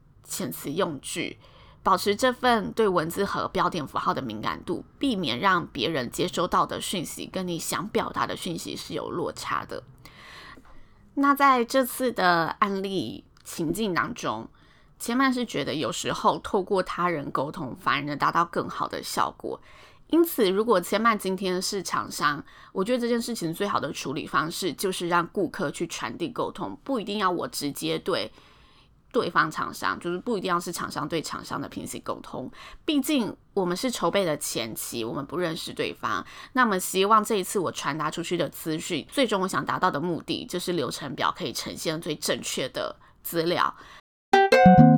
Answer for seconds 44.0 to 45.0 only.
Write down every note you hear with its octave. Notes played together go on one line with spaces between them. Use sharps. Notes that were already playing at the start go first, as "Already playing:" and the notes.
G4
C5 F#5
F#3
D#3 A#3 C4